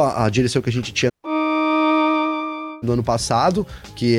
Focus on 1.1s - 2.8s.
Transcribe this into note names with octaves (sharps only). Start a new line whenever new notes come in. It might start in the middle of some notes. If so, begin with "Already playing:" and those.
D#4 D6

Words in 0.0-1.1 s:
à, direção que a gente tinha